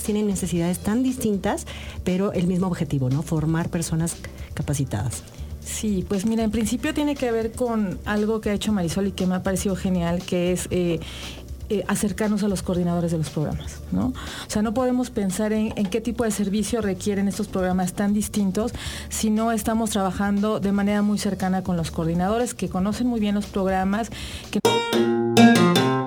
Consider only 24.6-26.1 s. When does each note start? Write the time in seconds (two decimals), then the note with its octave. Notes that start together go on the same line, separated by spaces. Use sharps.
24.65 A#4
24.93 A#2
25.37 A#3
25.55 F3
25.75 C3